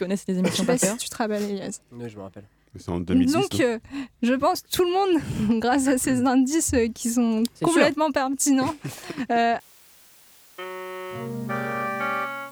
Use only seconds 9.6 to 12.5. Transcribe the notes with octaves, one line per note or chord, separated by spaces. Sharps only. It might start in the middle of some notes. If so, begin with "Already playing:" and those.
F#3
C3 G#3 A#3
C#3 G4 D5
C#4